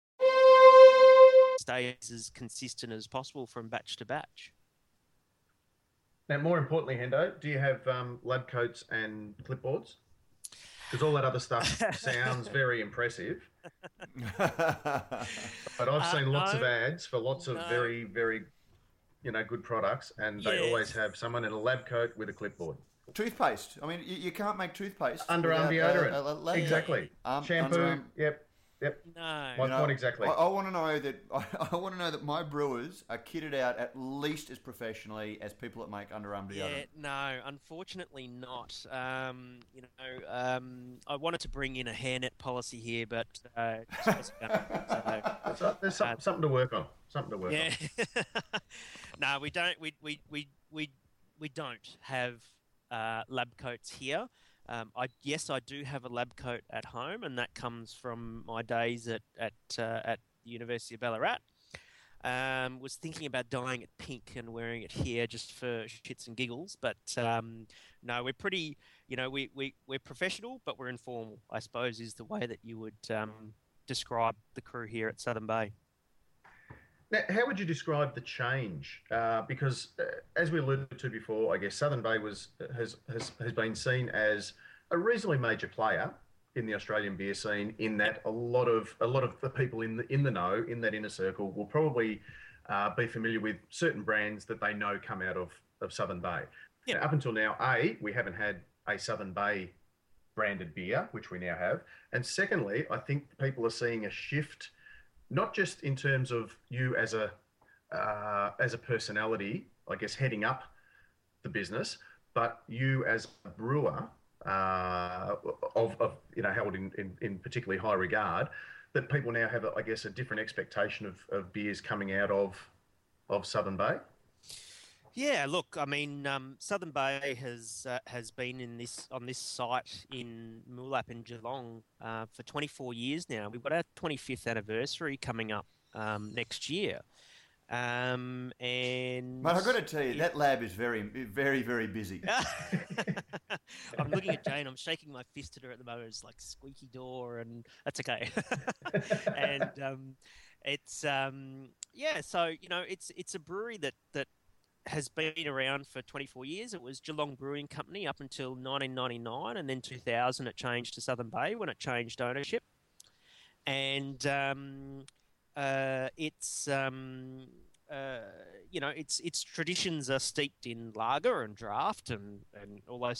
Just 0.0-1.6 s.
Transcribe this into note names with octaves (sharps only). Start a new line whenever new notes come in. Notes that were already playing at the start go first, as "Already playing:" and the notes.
C5